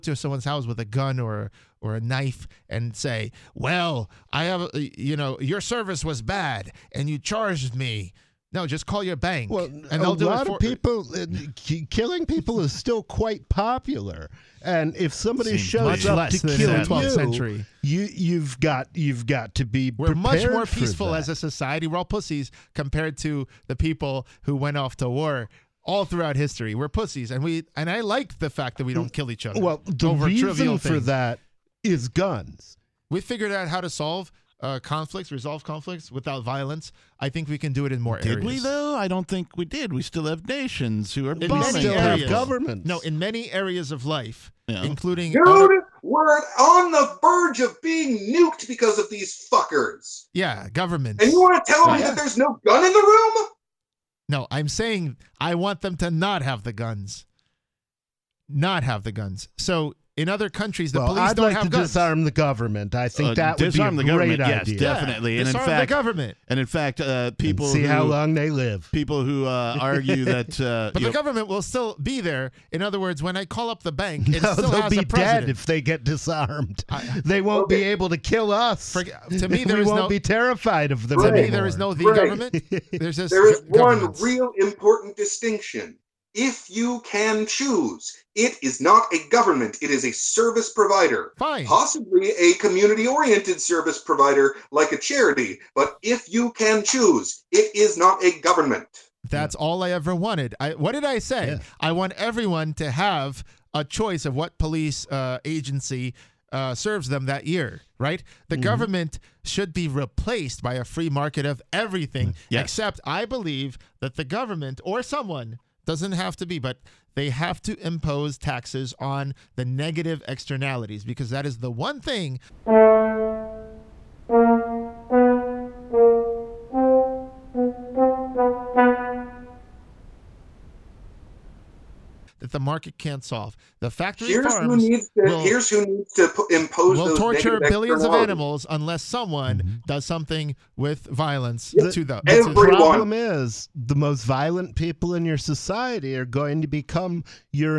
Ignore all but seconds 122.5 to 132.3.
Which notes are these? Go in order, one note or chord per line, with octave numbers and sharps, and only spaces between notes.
A3
A#3
B3
A#3
C4
B3
C4
B3
B3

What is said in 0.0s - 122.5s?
to someone's house with a gun or or a knife and say, "Well, I have, you know, your service was bad and you charged me." No, just call your bank. Well, and a they'll do lot it for of people uh, killing people is still quite popular, and if somebody Seems shows up to than kill in the 12th you, century. you you've got you've got to be. We're much more peaceful as a society. We're all pussies compared to the people who went off to war all throughout history. We're pussies, and we and I like the fact that we don't kill each other. Well, the over trivial reason for that is guns. We figured out how to solve uh, conflicts, resolve conflicts without violence. I think we can do it in more Did areas. we though? I don't think we did. We still have nations who are In bombing many still have areas. governments. No, in many areas of life, Yeah. including Dude, we're on the verge of being nuked because of these fuckers. yeah, governments. And you want to tell me Yeah. that there's no gun in the room? No, I'm saying I want them to not have the guns. Not have the guns. So in other countries, the well, police I'd don't like have to guns. disarm the government. I think Uh, that would be a disarm the great government, yes, idea. definitely. Yeah, And in disarm fact- the government. And in fact, uh, people See who, how long they live. people who uh, argue that uh, But the know, government will still be there. In other words, when I call up the bank, it No, still they'll has be a dead if they get disarmed. I- they won't be able to kill us. For- to me, there we is won't no- be terrified of them to me, there is no the Right. government. There's just There is go- one real important distinction. If you can choose, it is not a government, it is a service provider. Fine. Possibly a community oriented service provider like a charity, but if you can choose, it is not a government. That's all I ever wanted. I, what did I say? Yeah. I want everyone to have a choice of what police uh, agency uh, serves them that year, right? The Mm-hmm. government should be replaced by a free market of everything, Yes. except I believe that the government or someone doesn't have to be, but they have to impose taxes on the negative externalities because that is the one thing